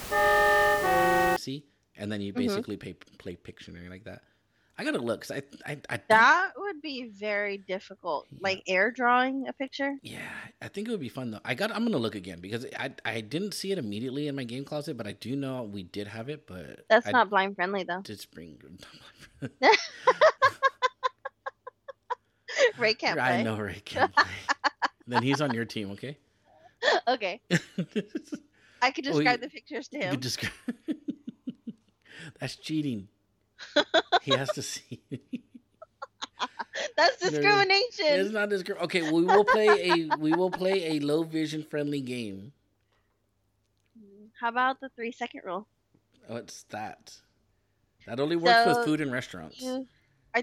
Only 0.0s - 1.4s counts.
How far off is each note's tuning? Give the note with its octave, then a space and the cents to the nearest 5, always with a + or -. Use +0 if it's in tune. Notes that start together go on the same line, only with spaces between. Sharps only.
G#4 +0 D5 +35
F3 +0 F#4 +20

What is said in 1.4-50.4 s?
see, and then you Mhm. basically play play Pictionary like that. I gotta look 'cause I I I That would be very difficult. Like air drawing a picture. yeah I think it would be fun though. I got I'm gonna look again because I I didn't see it immediately in my game closet, but I do know we did have it. But That's I not blind friendly though. did spring. Ray can't play. I know Ray can't play. then he's on your team, okay? Okay, I could Oh, describe the pictures to him. describe. That's cheating. He has to see. That's discrimination. It's not discrim. Okay, we will play a we will play a low vision friendly game. How about the three second rule? What's that? That only works So, with food and restaurants. You, I